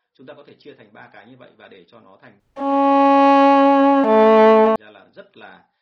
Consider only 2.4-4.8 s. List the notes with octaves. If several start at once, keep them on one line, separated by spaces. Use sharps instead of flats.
C#4
A3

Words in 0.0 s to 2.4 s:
Chúng ta có thể chia thành ba cái như vậy và để cho nó thành